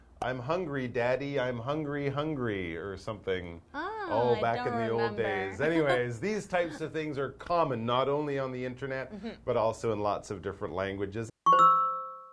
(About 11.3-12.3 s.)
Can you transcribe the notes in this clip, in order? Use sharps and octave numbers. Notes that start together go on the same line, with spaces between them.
C#6
C5
E6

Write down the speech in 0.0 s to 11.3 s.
I'm hungry, Daddy. I'm hungry, hungry, or something. Oh, oh back in the remember. old days. Anyways, these types of things are common not only on the internet, mm -hmm. but also in lots of different languages.